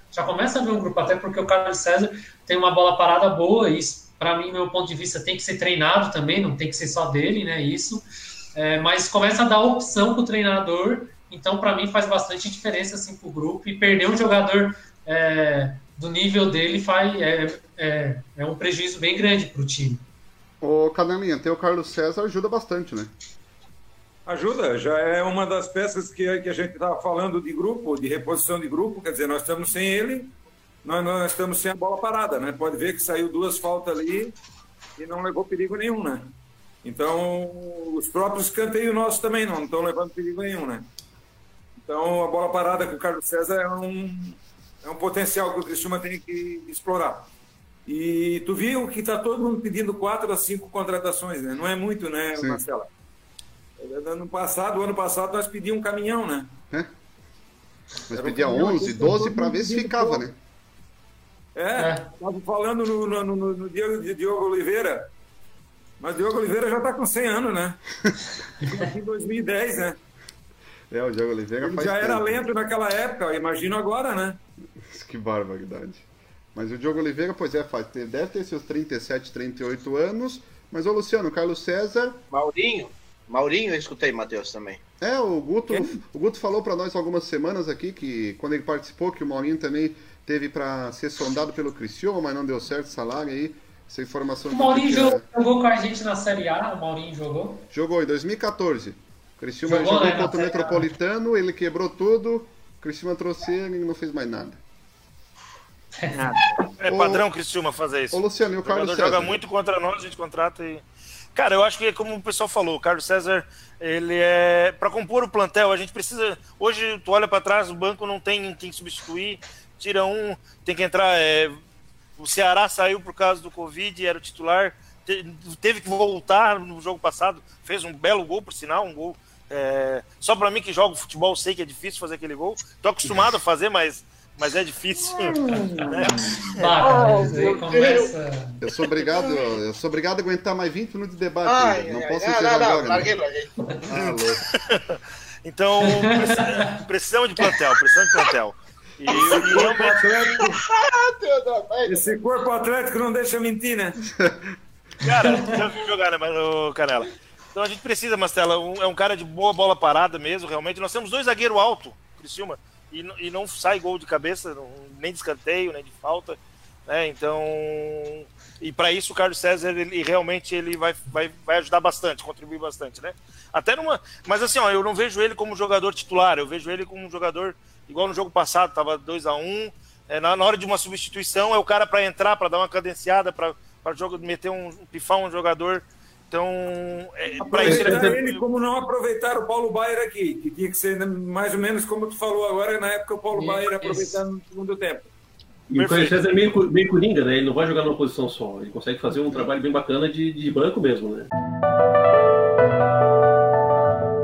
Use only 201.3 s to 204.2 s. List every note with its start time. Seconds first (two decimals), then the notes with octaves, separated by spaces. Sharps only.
201.31 A2 E3 B3 E5 A5
201.63 D5 F#5
201.79 B4 E5
201.95 D5
202.04 E5
202.13 A4 D5
202.58 B2 B4 E5
202.61 B3
202.71 E5
202.80 D5 F#5
203.01 A4 D5
203.22 D5 F#5
203.53 E5 A5
203.70 D5
203.78 E5
203.85 A2 E3 B3 D5 F#5
204.02 A4 D5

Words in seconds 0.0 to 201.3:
Já começa a ver um grupo, até porque o Carlos César tem uma bola parada boa, e isso, para mim, meu ponto de vista, tem que ser treinado também, não tem que ser só dele, né? Isso. É, mas começa a dar opção pro treinador Então, para mim, faz bastante diferença assim, para o grupo. E perder um jogador é, do nível dele faz, é, é, é um prejuízo bem grande para o time. Ô, Canelinha, ter o Carlos César ajuda bastante, né? Ajuda, já é uma das peças que, que a gente estava falando de grupo, de reposição de grupo, quer dizer, nós estamos sem ele, nós, nós estamos sem a bola parada, né? Pode ver que saiu duas faltas ali e não levou perigo nenhum, né? Então, os próprios escanteios nossos também não estão levando perigo nenhum, né? Então, a bola parada com o Carlos César é um, é um potencial que o Cristiano tem que explorar. E tu viu que está todo mundo pedindo quatro a cinco contratações, né? Não é muito, né, Sim. Marcela? Ano passado, ano passado, nós pedíamos um caminhão, né? É. Mas Era um pedia caminhão 11, que 12 todo para ver se ficava, pouco. né? É, estava falando no, no, no, no Diogo, de Diogo Oliveira, mas Diogo Oliveira já está com 100 anos, né? em 2010, né? É, o Diogo Oliveira Ele faz já era tempo. lento naquela época, imagino agora, né? Que barbaridade. Mas o Diogo Oliveira, pois é, faz, deve ter seus 37, 38 anos. Mas o Luciano, Carlos César. Maurinho. Maurinho eu escutei, Matheus, também. É, o Guto, o Guto falou para nós algumas semanas aqui que quando ele participou, que o Maurinho também teve para ser sondado pelo Criciúma, mas não deu certo o salário aí. Essa informação O que Maurinho jogou, jogou com a gente na Série A, o Maurinho jogou. jogou em 2014. O Criciúma Jogou, jogou né, contra o. Metropolitano, ele quebrou tudo. O Criciúma trouxe ele e não fez mais nada. É padrão Criciúma fazer isso. Ô, Luciano, e o O jogador Carlos joga César? muito contra nós, a gente contrata e. Cara, eu acho que, como o pessoal falou, o Carlos César, ele é. Para compor o plantel, a gente precisa. Hoje, tu olha para trás, o banco não tem quem substituir, tira um, tem que entrar. é, O Ceará saiu por causa do Covid, era o titular, te- teve que voltar no jogo passado, fez um belo gol, por sinal, um gol. é, Só para mim que jogo futebol, sei que é difícil fazer aquele gol. Tô acostumado a fazer, mas, mas é difícil. né? Bah, aí começa. Eu sou obrigado, eu sou obrigado a aguentar mais 20 minutos de debate. Ai, ainda. não ai, posso ai, encerrar não, não, agora. né? larguei, larguei. Ah. Então, preci- precisamos de plantel, precisamos de plantel. E, e realmente, Esse corpo atlético não deixa mentir, né? cara, já vi jogar, né, mas, ô, Canela? Então a gente precisa, Mastela, um- é um cara de boa bola parada mesmo, realmente. Nós temos dois zagueiros alto, Criciúma, e, e não sai gol de cabeça, não- nem de escanteio, nem de falta, né? Então, e para isso o Carlos César, ele realmente ele vai, vai, vai ajudar bastante, contribuir bastante, né? Até numa, mas assim, ó, eu não vejo ele como jogador titular, eu vejo ele como um jogador igual no jogo passado, tava 2 a 1 um, é, na, na hora de uma substituição é o cara para entrar, para dar uma cadenciada, para meter um pifar um jogador. Então, é, para isso ele Aproveitar ele como não aproveitar o Paulo Baier aqui, que tinha que ser mais ou menos como tu falou agora, na época o Paulo. Baier aproveitando no segundo tempo. E o. César é meio, meio coringa, né? Ele não vai jogar numa posição só. Ele consegue fazer um trabalho bem bacana de, de banco mesmo, né?